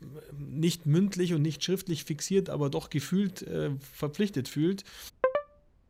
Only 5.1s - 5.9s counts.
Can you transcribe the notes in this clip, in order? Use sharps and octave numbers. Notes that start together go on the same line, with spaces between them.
C5
D5